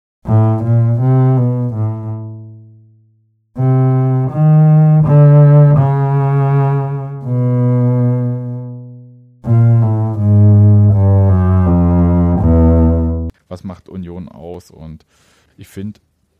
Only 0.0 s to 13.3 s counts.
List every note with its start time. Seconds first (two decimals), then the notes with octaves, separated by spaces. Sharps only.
0.27 A2
0.64 A#2
1.01 C3
1.37 B2
1.74 A2
3.58 C3
4.31 D#3
5.04 D3
5.78 C#3
7.25 B2
9.46 A#2
9.82 A2
10.19 G#2
10.93 G2
11.30 F#2
11.66 F2
12.40 E2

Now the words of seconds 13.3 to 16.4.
was macht Union aus? Und ich finde,